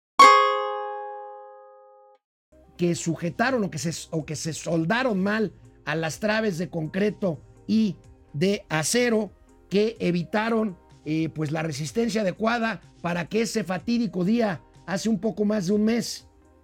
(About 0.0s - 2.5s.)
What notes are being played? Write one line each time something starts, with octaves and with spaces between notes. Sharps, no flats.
G#4 C5 C#6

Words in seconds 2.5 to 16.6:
que sujetaron o que se, o que se soldaron mal a las traves de concreto y de acero que evitaron eh, pues la resistencia adecuada para que ese fatídico día, hace un poco más de un mes,